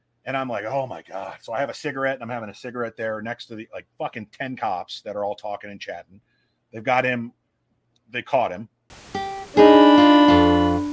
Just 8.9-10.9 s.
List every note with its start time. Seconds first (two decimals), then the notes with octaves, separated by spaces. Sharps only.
9.15 G4
9.57 D4 D#4 G#4 B5
9.98 D#4 F4
10.28 F2 F4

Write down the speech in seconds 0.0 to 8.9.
and i'm like oh my god. So i have a cigarette and i'm having a cigarette there next to the like fucking 10 cops that are all talking and chatting. They've got him they caught him